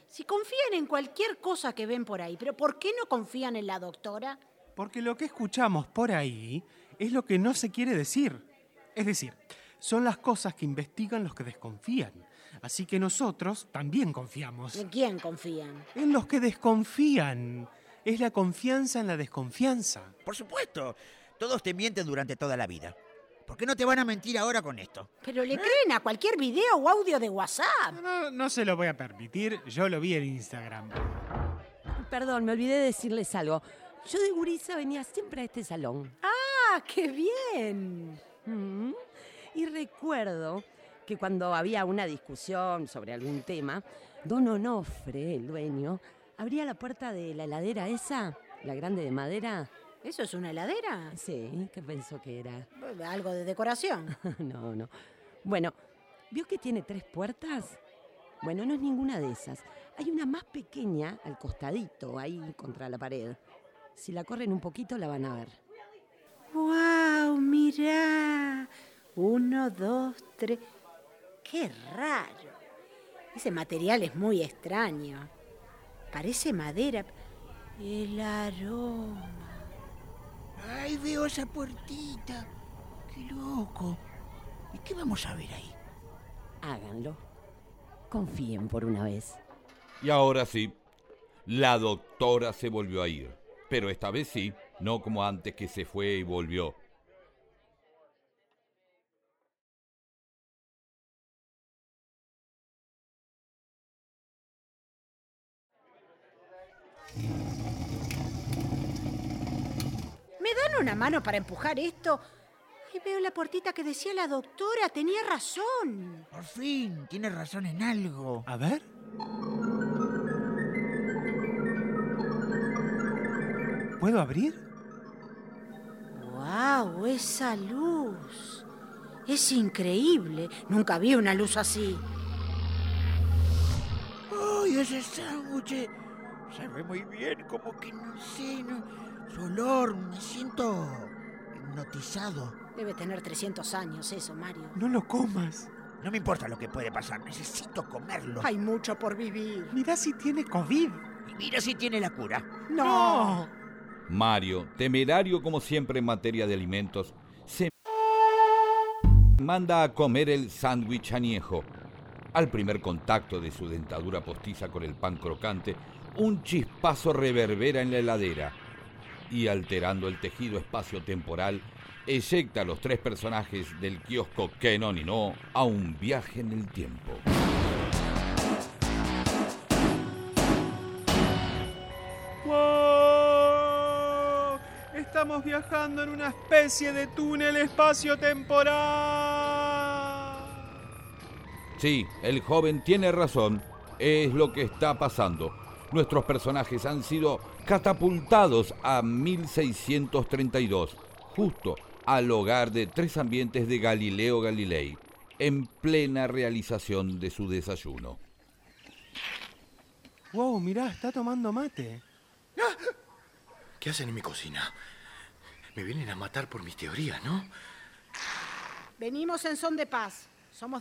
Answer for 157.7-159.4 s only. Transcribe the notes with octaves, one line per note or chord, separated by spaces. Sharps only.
A4
G1